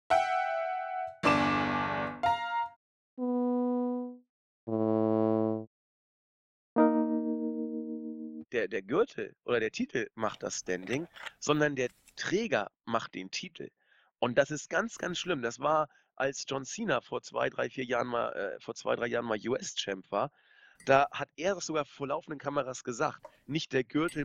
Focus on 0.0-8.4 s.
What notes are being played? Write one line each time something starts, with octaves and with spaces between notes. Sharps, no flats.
E5 F#5 G5
G1 E2 D4 D6 E7
F5 A#5
B3
A2
A#3 D#4 A#4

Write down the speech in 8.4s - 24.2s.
Der, der Gürtel oder der Titel macht das Standing, sondern der Träger macht den Titel. Und das ist ganz, ganz schlimm. Das war, als John Cena vor zwei, drei, vier Jahren mal, äh, vor zwei, drei Jahren mal US-Champ war. Da hat er das sogar vor laufenden Kameras gesagt. Nicht der Gürtel